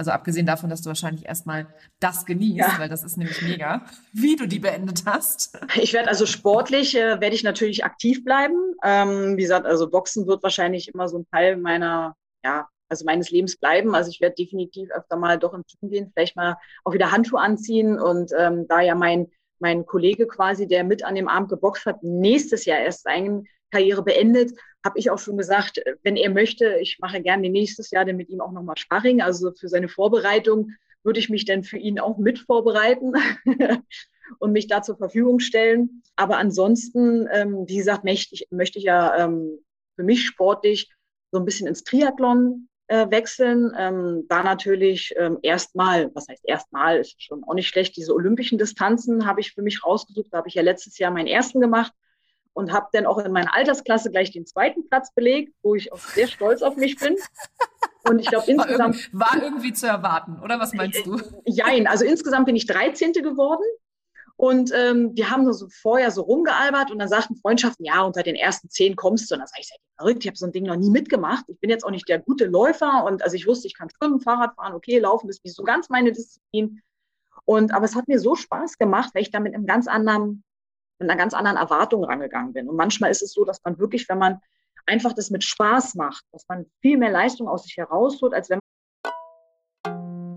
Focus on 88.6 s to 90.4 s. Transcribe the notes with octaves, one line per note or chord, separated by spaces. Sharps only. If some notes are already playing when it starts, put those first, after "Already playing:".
B4 E5 B5
F3 F4 G4 G#4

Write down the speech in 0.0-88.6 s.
Also abgesehen davon, dass du wahrscheinlich erstmal das genießt, ja. weil das ist nämlich mega, wie du die beendet hast. Ich werde also sportlich, äh, werde ich natürlich aktiv bleiben. Ähm, wie gesagt, also Boxen wird wahrscheinlich immer so ein Teil meiner, ja, also meines Lebens bleiben. Also ich werde definitiv öfter mal doch im Gym gehen, vielleicht mal auch wieder Handschuhe anziehen und ähm, da ja mein mein Kollege quasi, der mit an dem Abend geboxt hat, nächstes Jahr erst seine Karriere beendet, habe ich auch schon gesagt, wenn er möchte, ich mache gerne nächstes Jahr dann mit ihm auch nochmal Sparring, also für seine Vorbereitung würde ich mich dann für ihn auch mit vorbereiten und mich da zur Verfügung stellen. Aber ansonsten, ähm, wie gesagt, möchte ich, möchte ich ja ähm, für mich sportlich so ein bisschen ins Triathlon äh, wechseln. Ähm, da natürlich ähm, erstmal, was heißt erstmal, ist schon auch nicht schlecht, diese olympischen Distanzen habe ich für mich rausgesucht. Da habe ich ja letztes Jahr meinen ersten gemacht und habe dann auch in meiner Altersklasse gleich den zweiten Platz belegt, wo ich auch sehr stolz auf mich bin. Und ich glaube insgesamt. War irgendwie, war irgendwie zu erwarten, oder was meinst du? Jein, also insgesamt bin ich 13. geworden. Und ähm, wir haben so vorher so rumgealbert und dann sagten Freundschaften, ja, unter den ersten zehn kommst du. Und dann sage ich, seid ihr verrückt, ich habe so ein Ding noch nie mitgemacht. Ich bin jetzt auch nicht der gute Läufer und also ich wusste, ich kann schwimmen, Fahrrad fahren, okay, laufen ist nicht so ganz meine Disziplin. Und aber es hat mir so Spaß gemacht, weil ich da mit einem ganz anderen, mit einer ganz anderen Erwartung rangegangen bin. Und manchmal ist es so, dass man wirklich, wenn man einfach das mit Spaß macht, dass man viel mehr Leistung aus sich herausholt, als wenn